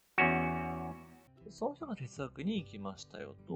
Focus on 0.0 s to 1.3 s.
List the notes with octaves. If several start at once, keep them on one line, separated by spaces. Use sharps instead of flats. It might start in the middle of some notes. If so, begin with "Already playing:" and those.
E2 C#4 F#4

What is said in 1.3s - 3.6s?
う。その人が哲学に行きましたよと。